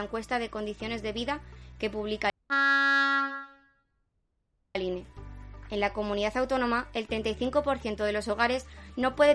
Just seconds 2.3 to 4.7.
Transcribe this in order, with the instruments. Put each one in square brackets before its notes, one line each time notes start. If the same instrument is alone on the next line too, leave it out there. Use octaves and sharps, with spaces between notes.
[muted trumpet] C#4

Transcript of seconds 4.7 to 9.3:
el INE. En la comunidad autónoma, el 35% de los hogares no puede